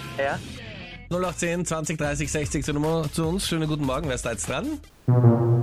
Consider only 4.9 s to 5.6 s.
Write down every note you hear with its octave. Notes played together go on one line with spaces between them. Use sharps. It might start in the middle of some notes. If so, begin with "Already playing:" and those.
B2
A#2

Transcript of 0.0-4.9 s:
Ja. 0810 20 30 60 zur Nummer zu uns. Schönen guten Morgen, wer ist da jetzt dran?